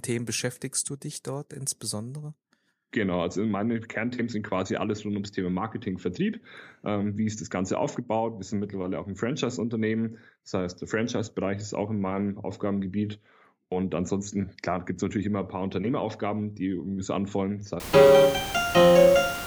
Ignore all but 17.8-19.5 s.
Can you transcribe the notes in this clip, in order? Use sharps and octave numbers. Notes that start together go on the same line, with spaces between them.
D#3 G3 C#4 G#4
G5
G5
F5
F3 C4 D#5
C#5
F5